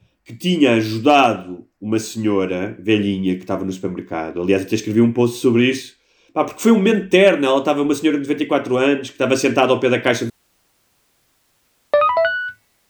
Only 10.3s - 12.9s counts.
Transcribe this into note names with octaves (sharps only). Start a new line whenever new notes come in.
D5
D#6
B5
E5
F#6